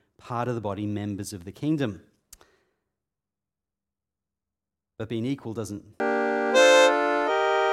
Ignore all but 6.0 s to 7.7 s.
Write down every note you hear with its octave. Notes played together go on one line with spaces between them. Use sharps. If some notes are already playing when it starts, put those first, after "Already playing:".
Already playing: A#3 D4 G4
D4 F4 A4 C5
G4 A#4 D#5